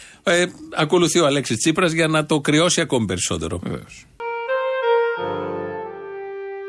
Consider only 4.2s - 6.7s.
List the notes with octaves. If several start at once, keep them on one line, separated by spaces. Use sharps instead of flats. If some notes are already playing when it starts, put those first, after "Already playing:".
Already playing: A#4
C5
A#4
G2 D3 F3 A4
G4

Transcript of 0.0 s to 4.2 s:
Ε, ακολουθεί ο Αλέξης Τσίπρας για να το κρυώσει ακόμη περισσότερο. Βεβαίως.